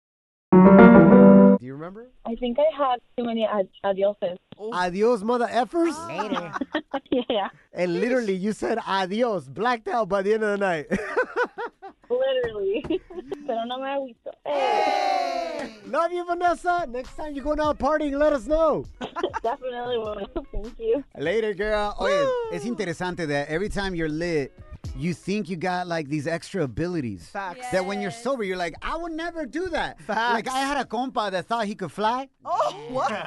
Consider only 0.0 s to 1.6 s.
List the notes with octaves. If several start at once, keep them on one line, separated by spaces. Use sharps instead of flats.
F#3
G3
F#3 A#3
E3 G3
G3 B3